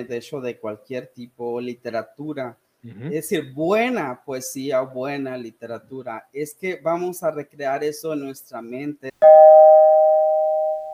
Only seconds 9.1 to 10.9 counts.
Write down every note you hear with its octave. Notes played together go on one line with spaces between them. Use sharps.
D#5 G5